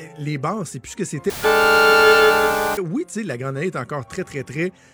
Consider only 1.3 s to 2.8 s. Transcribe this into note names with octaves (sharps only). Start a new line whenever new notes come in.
G#3 D4 A4 G5 F6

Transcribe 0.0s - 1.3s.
les bars, c'est plus ce que c'était.